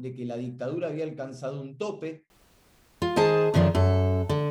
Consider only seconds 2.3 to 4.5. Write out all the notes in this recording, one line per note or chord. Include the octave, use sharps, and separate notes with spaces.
F4
D#3 G#4 C5 A5
F#2 D3 D#3 F3 D4
F#2 A4
D3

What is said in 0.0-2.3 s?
de que la dictadura había alcanzado un tope